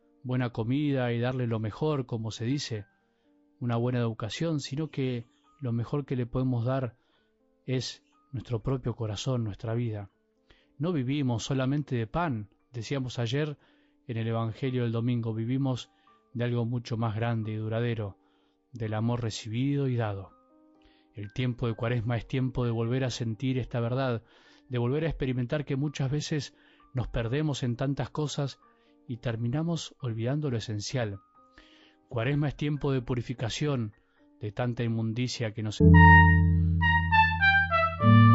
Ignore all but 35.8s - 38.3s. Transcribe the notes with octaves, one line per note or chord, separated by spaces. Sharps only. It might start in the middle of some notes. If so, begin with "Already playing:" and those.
Already playing: F2 E3 G3 D4 A4
A#5
A#5
A5
G5
E5
A2 G3 A#3 D5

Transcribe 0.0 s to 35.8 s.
buena comida y darle lo mejor, como se dice, una buena educación, sino que lo mejor que le podemos dar es nuestro propio corazón, nuestra vida. No vivimos solamente de pan, decíamos ayer en el Evangelio del domingo, vivimos de algo mucho más grande y duradero, del amor recibido y dado. El tiempo de cuaresma es tiempo de volver a sentir esta verdad, de volver a experimentar que muchas veces nos perdemos en tantas cosas y terminamos olvidando lo esencial. Cuaresma es tiempo de purificación de tanta inmundicia que nos